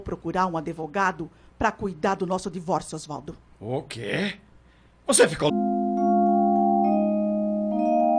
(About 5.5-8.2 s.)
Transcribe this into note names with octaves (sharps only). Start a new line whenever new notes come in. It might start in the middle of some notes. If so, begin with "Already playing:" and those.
Already playing: G#3 C4 F4 F5
G#3 C#4 F4 F5
G5
G5
G#3 D#4 D#5
A#3 D#4 F5
D#5
F5
G5